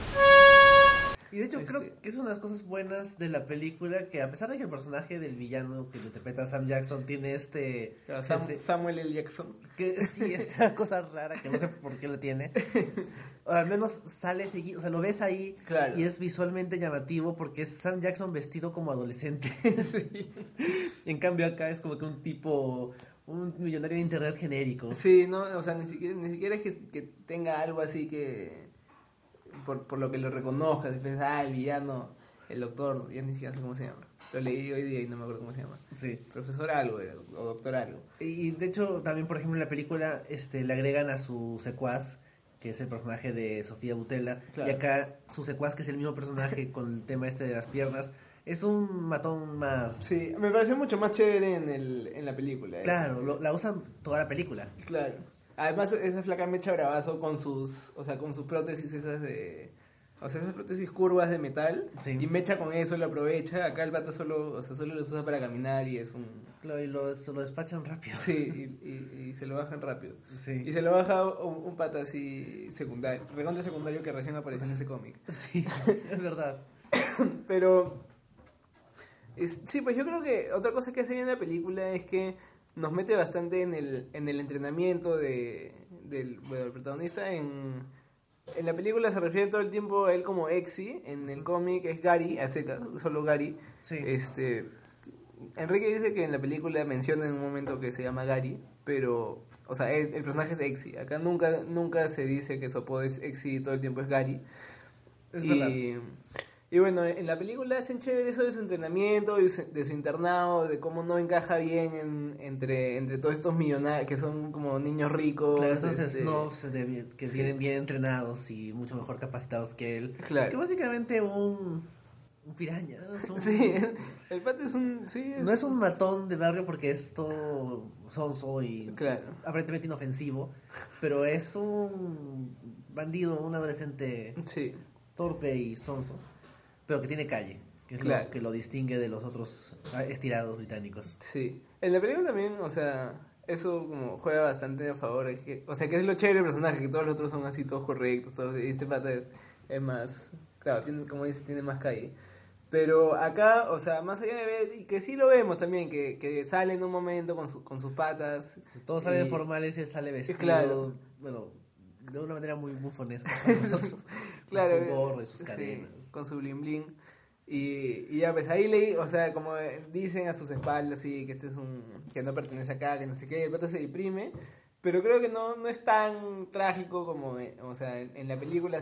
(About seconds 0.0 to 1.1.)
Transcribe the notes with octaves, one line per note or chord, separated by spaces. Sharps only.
C#5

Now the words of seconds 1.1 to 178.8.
Y de hecho Este, creo que es una de las cosas buenas de la película que a pesar de que el personaje del villano que interpreta Sam Jackson tiene este... claro, Sam- ese- Samuel L. Jackson que sí, esta cosa rara que no sé por qué la tiene. O al menos sale seguido, o sea, lo ves ahí Claro. y es visualmente llamativo porque es Sam Jackson vestido como adolescente. sí. En cambio acá es como que un tipo, un millonario de internet genérico. sí no o sea ni siquiera ni siquiera es que, que tenga algo así que por, por lo que lo reconozcas y piensas ah el villano el doctor ya ni siquiera sé cómo se llama lo leí hoy día y no me acuerdo cómo se llama Sí. profesor algo era, o doctor algo Y de hecho también, por ejemplo, en la película este, le agregan a su secuaz, que es el personaje de Sofía Butela, Claro. y acá su secuaz, que es el mismo personaje con el tema este de las piernas, es un matón más... sí me pareció mucho más chévere en el en la película eh. Claro, lo- la usan toda la película. Claro. Además, esa flaca mecha bravazo con sus, o sea, con sus prótesis esas de, o sea, esas prótesis curvas de metal. Sí. Y mecha con eso, lo aprovecha. Acá el pata solo, o sea, solo los usa para caminar y es un, Lo, y lo, se lo despachan rápido. sí, y, y- y se lo bajan rápido. Sí. Y se lo baja un, un pata así secundario, recontra secundario que recién apareció en ese cómic. Sí, es verdad. Pero es- sí, pues yo creo que otra cosa que hace bien la película es que nos mete bastante en el, en el entrenamiento de, del, bueno, del protagonista. En, en la película se refiere todo el tiempo a él como Exi, en el cómic es Gary, a seca, solo Gary. Sí. Este, Enrique dice que en la película menciona en un momento que se llama Gary, pero, o sea, el, el personaje es Exi. Acá nunca, nunca se dice que su apodo es Exi y todo el tiempo es Gary. Es y, verdad. Y bueno, en la película hacen chévere eso de su entrenamiento, de su, de su internado, de cómo no encaja bien en- entre, entre todos estos millonarios que son como niños ricos. Claro, esos este, snobs de- que sí. vienen bien entrenados y mucho mejor capacitados que él. Claro. Que básicamente un, un piraña. un- Sí, el pata es un... Sí, No es un matón de barrio porque es todo sonso y Claro. aparentemente inofensivo, pero es un bandido, un adolescente Sí, torpe y sonso, pero que tiene calle, que es Claro. lo que lo distingue de los otros ah, estirados británicos. sí. En la película también, o sea, eso como juega bastante a favor. Es que, o sea, que es lo chévere del personaje, que todos los otros son así todos correctos, todos, y este pata es, es más... Claro, tiene, como dices, tiene más calle. Pero acá, o sea, más allá de ver, y que sí lo vemos también, que, que sale en un momento con, su- con sus patas. Todo sale de formales y sale vestido, Claro. bueno, de una manera muy bufonesca claro, con su gorro y sus sí, cadenas. Con su bling bling. Y, y ya, pues ahí leí, o sea, como dicen a sus espaldas, sí, que este es un. que no pertenece acá, que no sé qué, el pata se deprime. Pero creo que no, no es tan trágico como, eh, o sea, en, la película